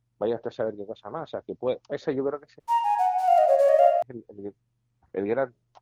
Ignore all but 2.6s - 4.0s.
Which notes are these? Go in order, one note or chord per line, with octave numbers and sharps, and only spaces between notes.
A#5
G#5
F#5
F#5
F5
D#5
C#5
C#5
D#5
F5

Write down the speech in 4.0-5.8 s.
es el, el, gran,